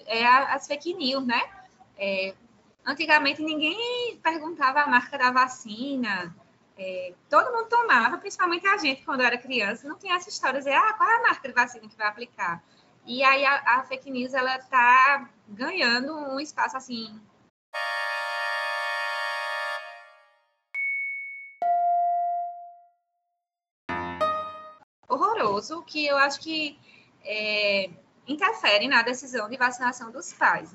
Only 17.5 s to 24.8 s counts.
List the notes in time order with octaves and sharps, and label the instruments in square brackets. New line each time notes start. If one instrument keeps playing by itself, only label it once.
[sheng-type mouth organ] D5 D#5 F5 G#5 A#5 C#6
[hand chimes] C#7
F5
[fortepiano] F2
D#5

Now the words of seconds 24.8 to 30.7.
horroroso, que eu acho que é, interfere na decisão de vacinação dos pais.